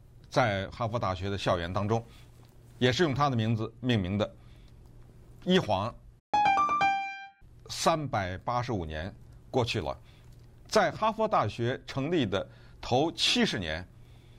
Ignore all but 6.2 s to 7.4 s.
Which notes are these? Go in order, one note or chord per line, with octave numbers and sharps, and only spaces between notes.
G#5
G5
D6
D6
G5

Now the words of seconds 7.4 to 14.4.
三百八十五年过去了。在哈佛大学成立的头七十年，